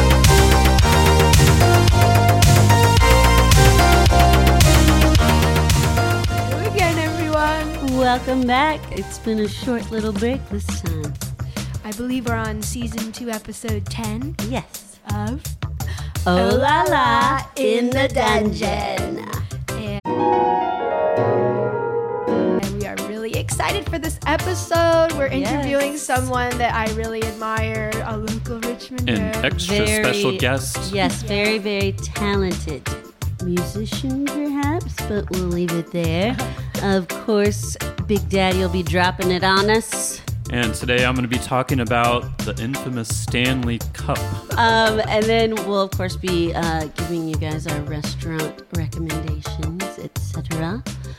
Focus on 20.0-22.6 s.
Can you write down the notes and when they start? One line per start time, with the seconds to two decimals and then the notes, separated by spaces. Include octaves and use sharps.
20.05 F3 B3 D#4 F#4 A#5
20.19 G#5
20.32 F#5 A#5
20.61 F5 G#5
20.80 A#4 C#5
20.91 D#5
20.98 A#4 C#5
21.16 B2 G#3 C#4 F#4 G#4 B4
21.30 G#4
21.44 A#4
21.58 A#4
21.72 G#4
21.91 A#4
22.08 G#4 B4
22.23 B4
22.27 F#3 A#3 D#4 F#4 A#4 C#5